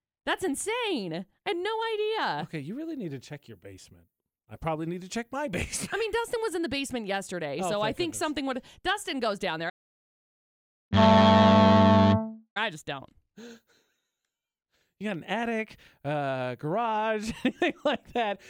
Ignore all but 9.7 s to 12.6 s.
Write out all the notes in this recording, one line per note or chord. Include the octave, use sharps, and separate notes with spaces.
G2 A3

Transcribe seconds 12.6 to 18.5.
I just don't. You got an attic, uh, garage, anything like that.